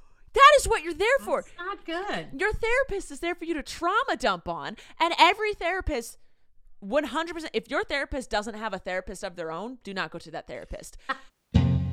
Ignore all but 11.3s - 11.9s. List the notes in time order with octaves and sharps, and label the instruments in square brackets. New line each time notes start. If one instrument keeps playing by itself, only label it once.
[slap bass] F2 C3 A#3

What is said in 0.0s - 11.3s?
That is what you're there for. It's not good. Your therapist is there for you to trauma dump on, and every therapist 100% if your therapist doesn't have a therapist of their own, do not go to that therapist.